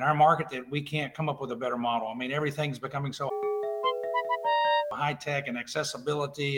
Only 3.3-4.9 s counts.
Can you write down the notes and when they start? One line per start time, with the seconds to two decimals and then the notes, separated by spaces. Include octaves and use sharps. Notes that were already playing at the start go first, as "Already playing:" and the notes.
Already playing: G#4 G5
3.43 G#4
3.63 E5
3.83 B4 C6
4.04 E5
4.14 B5
4.25 E5 B5
4.44 D5 A#5
4.65 D5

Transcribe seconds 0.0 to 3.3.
our market that we can't come up with a better model. I mean, everything's becoming so